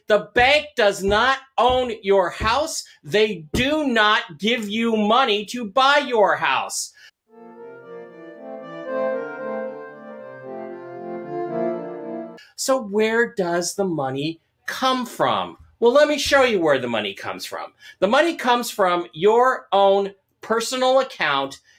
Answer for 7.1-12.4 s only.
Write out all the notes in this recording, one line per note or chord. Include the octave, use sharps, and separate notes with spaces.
F3 A#3 A4
C3 A#4
F3 A#3 D5
E3 D5
A3 C4
E3 D5
A3 C4 C5
D3 A#4
A3 C4 C5
D3 C5
A3 C4 D5
A#4
C3 C5
F3 A3 C4 G4
C3 F4
F3 A3 C4
D3 F4
F3 A#3 E4
D3 D4
F3 A#3 E4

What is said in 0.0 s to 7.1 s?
The bank does not own your house. They do not give you money to buy your house.